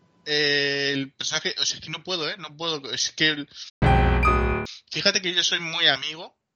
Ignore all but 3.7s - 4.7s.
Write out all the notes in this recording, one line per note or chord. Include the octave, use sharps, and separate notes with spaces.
E1 B1 F2 G5
D1 D#6 D7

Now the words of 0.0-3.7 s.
eh, el personaje, o sea, es que no puedo, ¿eh? No puedo, es que